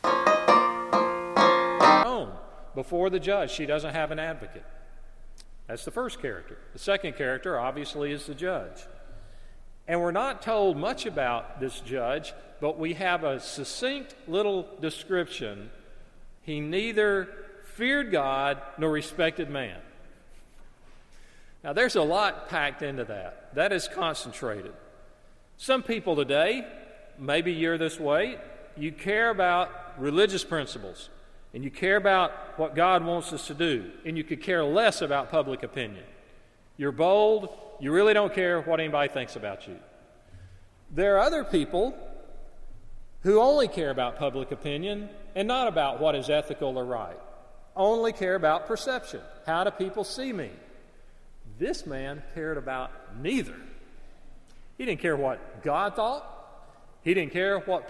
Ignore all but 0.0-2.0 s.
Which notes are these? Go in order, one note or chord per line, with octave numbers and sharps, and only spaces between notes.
F3 A#3 C#4
D#5
F3 A#3 D5
F3 A#3
F3 A#3 C#4
D#3 G3 C4 D#4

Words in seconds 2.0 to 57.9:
own before the judge. She doesn't have an advocate. That's the first character. The second character, obviously, is the judge. And we're not told much about this judge, but we have a succinct little description. He neither feared God nor respected man. Now, there's a lot packed into that. That is concentrated. Some people today, maybe you're this way, you care about religious principles and you care about what God wants us to do, and you could care less about public opinion. You're bold, you really don't care what anybody thinks about you. There are other people who only care about public opinion and not about what is ethical or right, only care about perception. How do people see me? This man cared about neither. He didn't care what God thought, he didn't care what